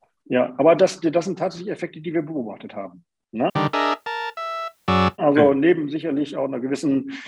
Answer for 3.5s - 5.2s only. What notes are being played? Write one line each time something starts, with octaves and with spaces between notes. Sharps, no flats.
D3 D#3 G3
D4 G#4 A#4 D#5 E5
A#4 A5
E5
F#2 F#3 G#4 D5 E6